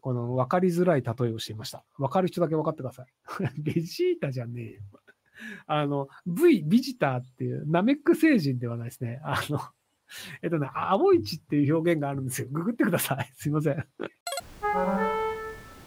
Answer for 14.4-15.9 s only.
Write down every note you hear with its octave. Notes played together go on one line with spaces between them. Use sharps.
G#4
F#3
G3
A4